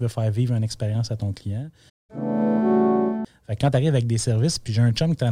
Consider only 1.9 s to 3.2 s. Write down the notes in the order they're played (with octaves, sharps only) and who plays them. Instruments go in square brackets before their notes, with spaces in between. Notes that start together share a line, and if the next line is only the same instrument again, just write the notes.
[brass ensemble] C#3 E3 B3 D4 [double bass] A3
[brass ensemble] C#3 E3 G3 C#4 F#4